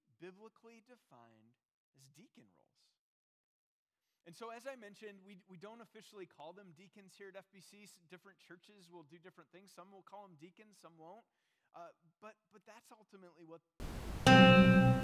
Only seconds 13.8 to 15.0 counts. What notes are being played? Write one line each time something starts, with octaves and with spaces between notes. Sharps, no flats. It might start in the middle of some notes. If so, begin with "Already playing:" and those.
B2 F#3 G3 C4